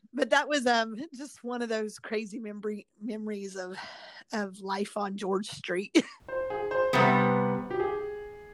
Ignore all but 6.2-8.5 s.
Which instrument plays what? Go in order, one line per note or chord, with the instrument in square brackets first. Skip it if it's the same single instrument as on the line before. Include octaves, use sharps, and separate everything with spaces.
[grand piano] C5
G#4
C5
[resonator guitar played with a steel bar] C3 G3 B3 [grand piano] B4
[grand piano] G4
G#4